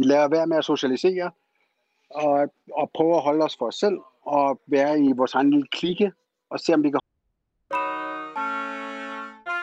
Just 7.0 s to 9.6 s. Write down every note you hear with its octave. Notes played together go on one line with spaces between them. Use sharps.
D#3 F#3 D#4 C#5 B5 E7
A3 C#4 A5
F4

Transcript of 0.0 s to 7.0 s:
lader være med at socialisere, og, og prøver at holde os for os selv, og være i vores egen lille klikke, og se, om vi kan